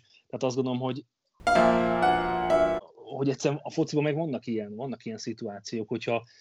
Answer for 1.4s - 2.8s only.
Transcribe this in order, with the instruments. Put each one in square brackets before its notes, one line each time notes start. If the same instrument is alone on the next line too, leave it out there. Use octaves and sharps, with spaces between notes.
[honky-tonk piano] F5
[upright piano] A#2 F3 A#3 [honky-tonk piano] E5
[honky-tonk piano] F#5
E5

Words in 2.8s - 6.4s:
hogy egyszerűen a fociban meg vannak ilyen, vannak ilyen szituációk, hogyha